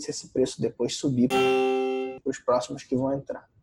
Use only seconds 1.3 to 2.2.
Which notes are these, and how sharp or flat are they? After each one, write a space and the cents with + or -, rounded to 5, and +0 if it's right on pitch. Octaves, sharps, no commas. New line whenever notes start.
C4 +0 G4 +0 E5 +25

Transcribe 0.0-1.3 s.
se esse preço depois subir